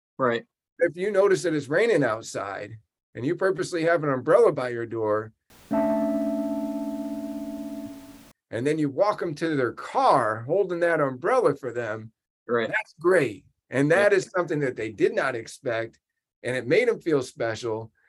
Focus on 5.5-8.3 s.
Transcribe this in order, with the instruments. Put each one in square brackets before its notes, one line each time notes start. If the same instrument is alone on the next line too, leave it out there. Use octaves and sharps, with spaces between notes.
[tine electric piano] A3 C#4 D4 E5 A5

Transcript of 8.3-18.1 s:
and then you walk them to their car holding that umbrella for them, right. that's great. And that is something that they did not expect and it made them feel special.